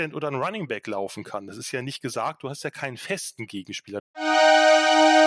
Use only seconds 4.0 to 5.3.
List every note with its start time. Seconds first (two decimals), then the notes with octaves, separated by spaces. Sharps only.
4.15 D#4 F#5 G5 F#6